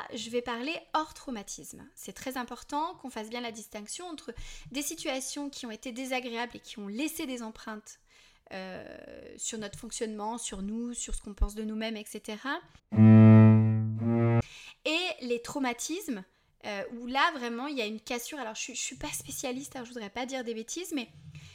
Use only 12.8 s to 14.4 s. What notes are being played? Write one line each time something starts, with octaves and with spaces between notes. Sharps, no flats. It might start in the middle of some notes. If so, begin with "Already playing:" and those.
A2
A#2